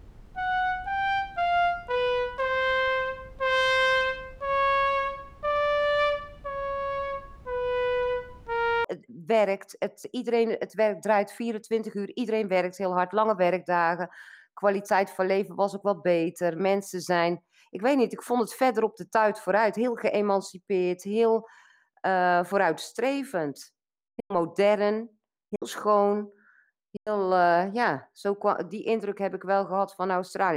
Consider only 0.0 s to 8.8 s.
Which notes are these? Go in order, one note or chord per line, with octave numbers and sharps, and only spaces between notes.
F#5
G5
F5
B4
C5
C5
C#5
D5
C#5
B4
A#4